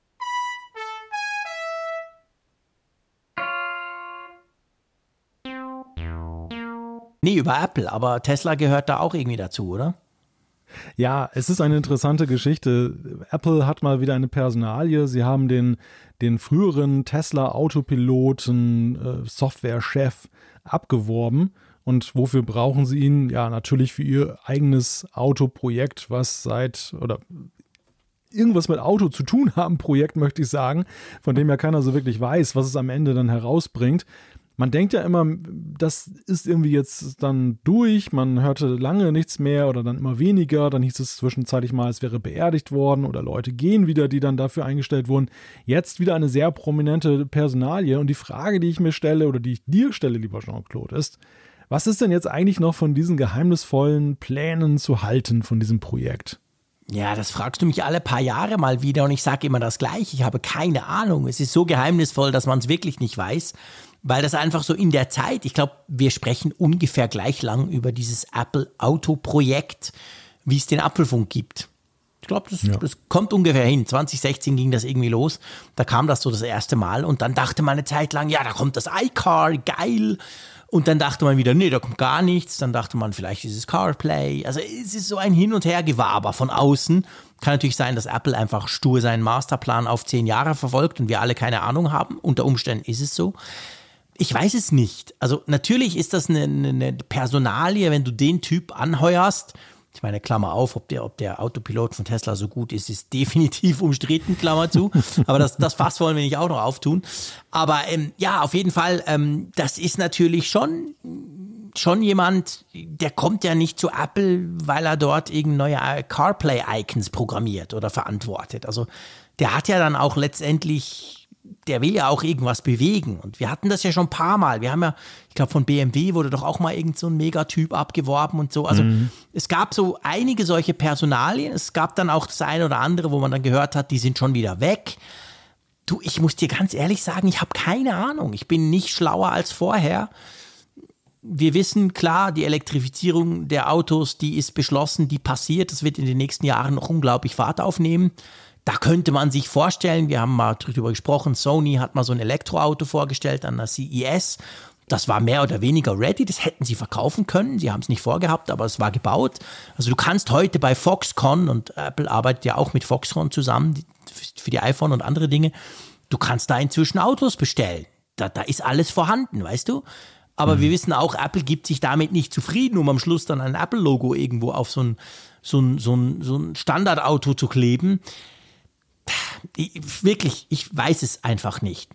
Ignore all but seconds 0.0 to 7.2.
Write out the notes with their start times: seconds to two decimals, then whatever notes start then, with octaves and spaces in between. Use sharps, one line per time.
0.20 B5
0.76 A4
1.11 G#5
1.45 E5
3.38 F4 C#5
5.45 C4
5.97 E2
6.51 A#3